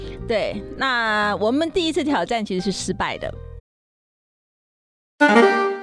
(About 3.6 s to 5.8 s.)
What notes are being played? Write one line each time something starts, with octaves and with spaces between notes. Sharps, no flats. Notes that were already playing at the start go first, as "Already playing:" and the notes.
D4
G#3
A#3
G4